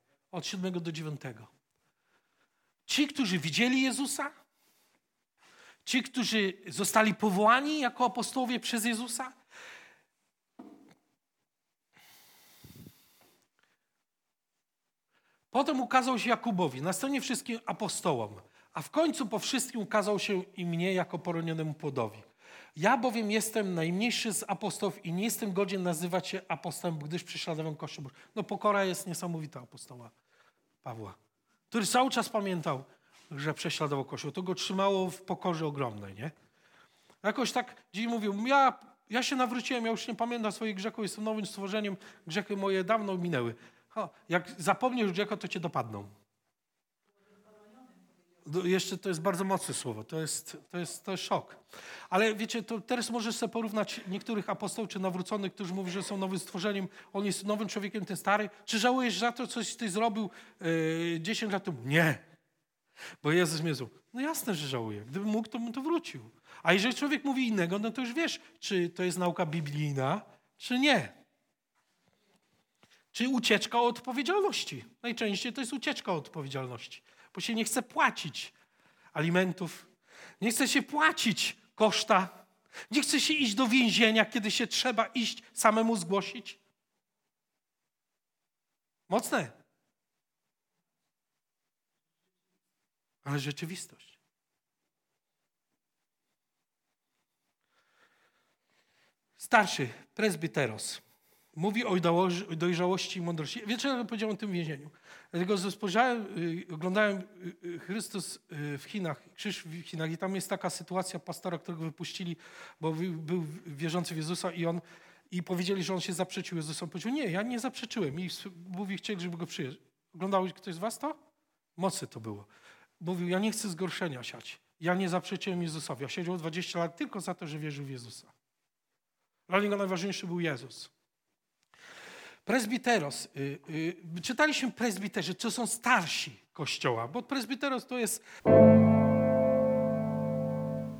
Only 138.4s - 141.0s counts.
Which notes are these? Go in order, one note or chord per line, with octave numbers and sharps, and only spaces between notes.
G#1 A3 C4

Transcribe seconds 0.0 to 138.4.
od 7 do 9. Ci, którzy widzieli Jezusa, ci, którzy zostali powołani jako apostołowie przez Jezusa, Potem ukazał się Jakubowi, następnie wszystkim apostołom, a w końcu po wszystkim ukazał się i mnie jako poronionemu płodowi. Ja bowiem jestem najmniejszy z apostołów i nie jestem godzien nazywać się apostołem, gdyż prześladowałem Kościół. No pokora jest niesamowita apostoła Pawła, który cały czas pamiętał, że prześladował Kościół. To go trzymało w pokorze ogromnej, nie? Jakoś tak dziś mówił, ja, ja się nawróciłem, ja już nie pamiętam swoich grzechów, jestem nowym stworzeniem, grzechy moje dawno minęły. Ha, jak zapomnisz grzechu, to cię dopadną. Jeszcze to jest bardzo mocne słowo, to jest, to jest, to jest szok. Ale wiecie, to teraz możesz sobie porównać niektórych apostołów czy nawróconych, którzy mówią, że są nowym stworzeniem, on jest nowym człowiekiem, ten stary. Czy żałujesz za to, coś ty zrobił yy, 10 lat temu? Nie. Bo Jezus mnie zł. No jasne, że żałuję. Gdybym mógł, to bym to wrócił. A jeżeli człowiek mówi innego, no to już wiesz, czy to jest nauka biblijna, czy nie. Czy ucieczka od odpowiedzialności. Najczęściej to jest ucieczka od odpowiedzialności, bo się nie chce płacić alimentów, nie chce się płacić koszta, nie chce się iść do więzienia, kiedy się trzeba iść samemu zgłosić. Mocne. Ale rzeczywistość. Starszy presbyteros Mówi o dojrzałości i mądrości. Co powiedziałem o tym więzieniu? Dlatego spojrzałem, y, oglądałem y, y, Chrystus w Chinach, krzyż w Chinach i tam jest taka sytuacja pastora, którego wypuścili, bo był wierzący w Jezusa i on i powiedzieli, że on się zaprzeczył Jezusowi. Powiedział, nie, ja nie zaprzeczyłem. I mówi, chcieli, żeby go przyjąć. Oglądał ktoś z was to? Mocne to było. Mówił, ja nie chcę zgorszenia siać. Ja nie zaprzeczyłem Jezusowi. A siedział 20 lat tylko za to, że wierzył w Jezusa. Dla niego najważniejszy był Jezus. Prezbiteros. Y, y, czytaliśmy prezbiterzy, to są starsi kościoła, bo prezbiteros to jest